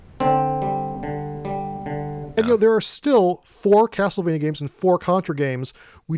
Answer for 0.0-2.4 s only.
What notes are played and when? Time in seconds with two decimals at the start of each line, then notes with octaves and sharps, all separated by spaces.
0.20 D3 C4
0.62 G3
1.03 D3
1.45 G3
1.86 D3